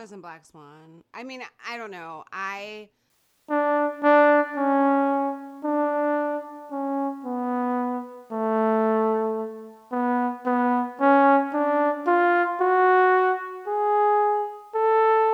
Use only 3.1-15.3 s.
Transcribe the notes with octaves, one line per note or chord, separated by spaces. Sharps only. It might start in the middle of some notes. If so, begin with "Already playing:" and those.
D4
D4
C#4
D4
C#4
B3
A3
B3
B3
C#4
D4
F4
F#4
G#4
A4